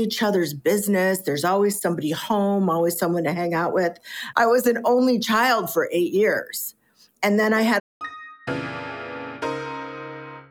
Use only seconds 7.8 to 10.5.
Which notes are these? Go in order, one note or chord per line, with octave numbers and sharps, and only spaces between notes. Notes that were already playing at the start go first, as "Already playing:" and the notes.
D#6 A#6
F2 A#2 C#3 E3
C#2 D#4 A#4 C5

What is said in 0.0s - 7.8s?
each other's business. There's always somebody home, always someone to hang out with. I was an only child for eight years. And then I had